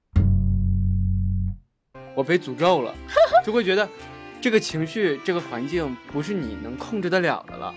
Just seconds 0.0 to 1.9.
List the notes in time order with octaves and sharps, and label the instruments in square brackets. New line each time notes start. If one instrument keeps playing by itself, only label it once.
[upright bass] F1 F#2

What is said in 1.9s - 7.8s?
我被诅咒了，就会觉得这个情绪、这个环境不是你能控制得了的了。